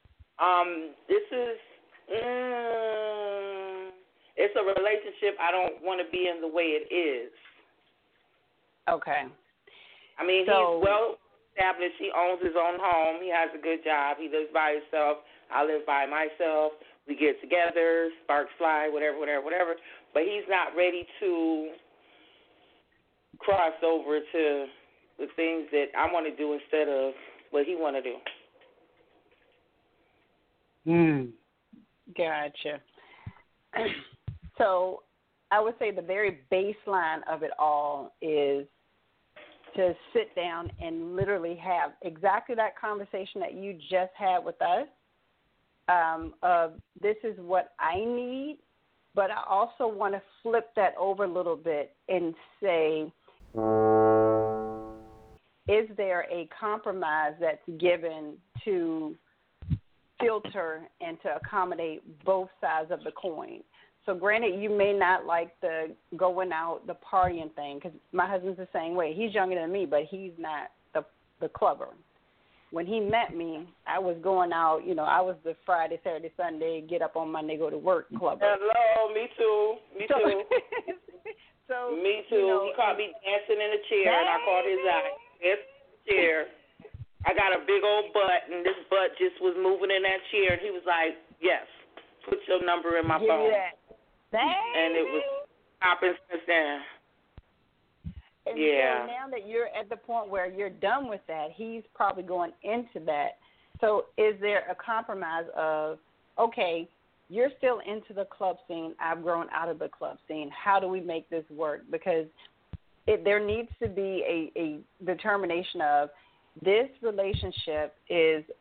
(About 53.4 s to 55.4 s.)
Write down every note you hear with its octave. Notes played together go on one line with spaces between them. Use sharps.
A2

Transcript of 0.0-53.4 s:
um, this is. Mm, it's a relationship I don't want to be in the way it is. Okay. I mean, So- he's well established. He owns his own home. He has a good job. He lives by himself. I live by myself. We get together, sparks fly, whatever, whatever, whatever. But he's not ready to cross over to the things that I want to do instead of what he want to do. Mm. Gotcha. so I would say the very baseline of it all is to sit down and literally have exactly that conversation that you just had with us um, of this is what I need, but I also want to flip that over a little bit and say,